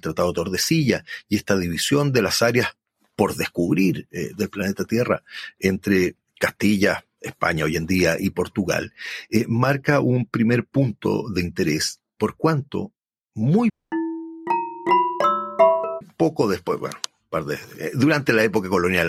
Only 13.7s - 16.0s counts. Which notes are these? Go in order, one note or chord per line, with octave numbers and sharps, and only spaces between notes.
E4
F4 A#5
F4 F#4 B5
D5 C6 E6
G4 E5 B5 C#6
A#4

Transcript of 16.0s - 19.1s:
poco después, bueno, eh, durante la época colonial